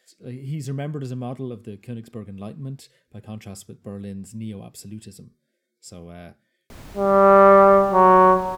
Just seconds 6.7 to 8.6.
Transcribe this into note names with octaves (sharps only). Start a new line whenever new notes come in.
G3
F#3